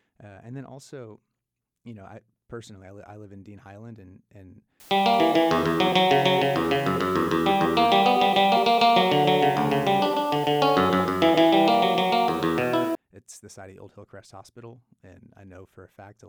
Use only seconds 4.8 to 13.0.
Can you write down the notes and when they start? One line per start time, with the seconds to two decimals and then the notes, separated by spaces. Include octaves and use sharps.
4.91 G3
5.06 A#3
5.20 E3
5.35 E3
5.51 E2
5.66 E2
5.80 F#3
5.95 F#3
6.11 C#3
6.26 F#3
6.42 C#3
6.56 E2
6.71 C#3
6.86 F#2
7.01 F#2
7.16 E2
7.31 E2
7.46 G3
7.61 E2
7.77 A#3
7.92 G3
8.06 B3
8.21 G3
8.36 G3
8.52 A#3
8.66 A#3
8.81 A#3
8.96 F#3
9.12 D3
9.27 F#3
9.43 C#3
9.57 D2
9.71 C#3
9.87 G3
10.02 D4
10.17 D4
10.32 D3
10.47 D3
10.62 C#4
10.77 F#2
10.93 F#2
11.08 F#2
11.22 E3
11.37 E3
11.52 G3
11.68 A#3
11.82 F#3
11.98 F#3
12.12 A#3
12.28 E2
12.43 E2
12.58 B2
12.73 E4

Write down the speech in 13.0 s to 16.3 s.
it's the site of the old Hillcrest Hospital, and I know for a fact a